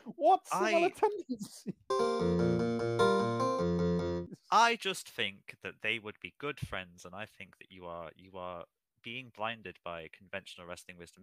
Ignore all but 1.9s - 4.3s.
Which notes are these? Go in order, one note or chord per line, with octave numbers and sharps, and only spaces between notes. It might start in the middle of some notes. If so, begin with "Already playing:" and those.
Already playing: G4 C5
A#3
F2
A#2
A#2
A#2
G3 F4 A#4
A#2
C4
F2
F2
F2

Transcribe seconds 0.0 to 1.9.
What similar I- tendencies?